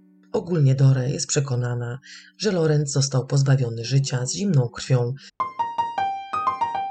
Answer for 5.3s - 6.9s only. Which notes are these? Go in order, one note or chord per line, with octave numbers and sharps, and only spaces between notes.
C6
A#5
A#5
G5
D#6
C6
A#5
G5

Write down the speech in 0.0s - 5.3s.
Ogólnie Dore jest przekonana, że Lorenz został pozbawiony życia z zimną krwią